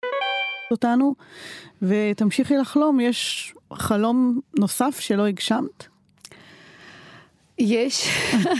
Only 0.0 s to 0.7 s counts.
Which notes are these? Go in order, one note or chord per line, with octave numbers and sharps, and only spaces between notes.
B4
C#5
G5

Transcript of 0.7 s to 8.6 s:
אותנו, ותמשיכי לחלום, יש חלום נוסף שלא הגשמת? יש,